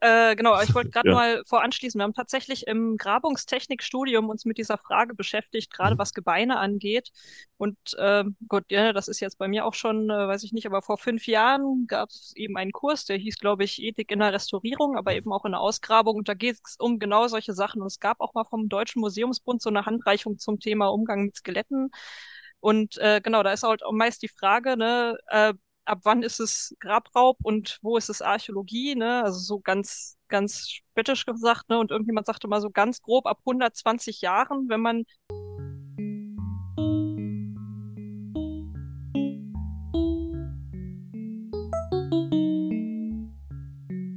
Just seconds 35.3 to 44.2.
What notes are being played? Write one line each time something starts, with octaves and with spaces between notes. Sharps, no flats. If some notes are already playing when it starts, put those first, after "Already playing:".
Already playing: F#2 G#4
C#3
G#3
F#2
A2 D#4
G#3
A2
G#3
D#2 D#4
C#3
G#3 C#4
D#2
C#2 E4
C#3
F#3
A3
E2 G#4
E5
C#3 F#4
E4
F#3 D#4
A3
C#2
C#3
F#3